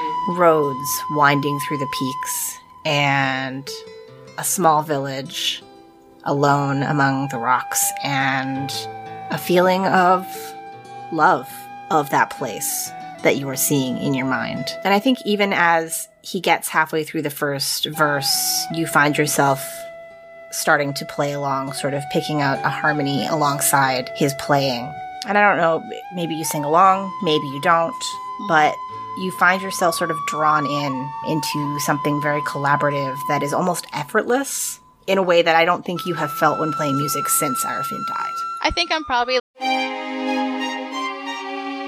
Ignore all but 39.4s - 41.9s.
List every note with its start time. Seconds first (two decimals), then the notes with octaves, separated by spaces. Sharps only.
39.61 C4 D#4 G#4 G5
40.27 G#5
40.60 A#5
40.92 C#4 G4 C6
41.26 A#5